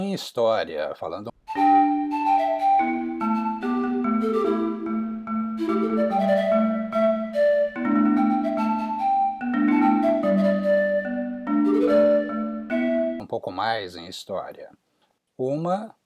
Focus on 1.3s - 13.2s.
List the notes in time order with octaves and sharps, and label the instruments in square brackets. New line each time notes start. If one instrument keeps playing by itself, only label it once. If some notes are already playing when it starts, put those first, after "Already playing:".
[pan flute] A5
[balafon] D4 G4 [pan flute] G5
[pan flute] A5
G5
E5
G5
[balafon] B3 E4
[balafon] A3 [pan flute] A5
[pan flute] A5
[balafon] B3 [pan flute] G4
[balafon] B3
A3
[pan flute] A4
G4
[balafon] A3 [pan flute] E4
[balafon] A3
A3
[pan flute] E4
[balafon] A3 [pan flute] G4
[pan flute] A4
[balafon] A3
[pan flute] D5
[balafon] G3 [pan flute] G5
[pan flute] E5
D5
E5
[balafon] A3
[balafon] A3 [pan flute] E5
[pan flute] D5
[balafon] B3 E4
A3 D4
A3
B3
[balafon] A3 [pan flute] G5
[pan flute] G5
E5
[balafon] A3 [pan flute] A5
[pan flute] A5
G5
[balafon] B3
A3 D4
[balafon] B3 E4 [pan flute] A5
[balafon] A3 [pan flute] G5
[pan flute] E5
[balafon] G3 [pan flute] D5
[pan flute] E5
D5
D5
[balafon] B3
A3 D4
[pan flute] G4
A4
B4
[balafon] A3 [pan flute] D5
[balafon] A3
[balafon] B3 E4 [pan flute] E5